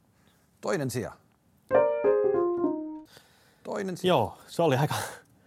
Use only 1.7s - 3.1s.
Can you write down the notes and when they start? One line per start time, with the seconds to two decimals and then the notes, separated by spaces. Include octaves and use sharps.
1.71 C5
1.75 A#4 D5
2.04 G#4 C5
2.24 G4
2.34 F4
2.57 F4
2.64 D#4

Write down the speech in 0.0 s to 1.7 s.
Toinen sija.